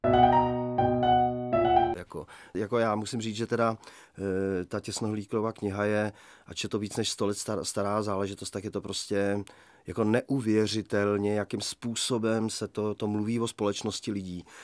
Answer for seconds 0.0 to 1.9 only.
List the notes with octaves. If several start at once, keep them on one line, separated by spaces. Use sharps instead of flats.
B2 E5
F#5
G5
A#5
B2 G5
F#5
A#2 E5
F#5
G5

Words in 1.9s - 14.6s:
Jako, jako já musím říct, že teda e, ta těsnohlíková kniha je, ač je to víc než 100 let stará záležitost, tak je to prostě jako neuvěřitelně, jakým způsobem se to, to mluví o společnosti lidí,